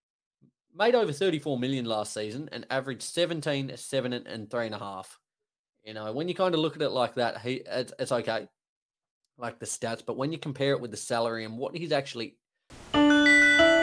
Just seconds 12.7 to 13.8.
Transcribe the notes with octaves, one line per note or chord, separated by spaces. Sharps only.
D4 F#7
F#6
B6
F#6
E4 F#7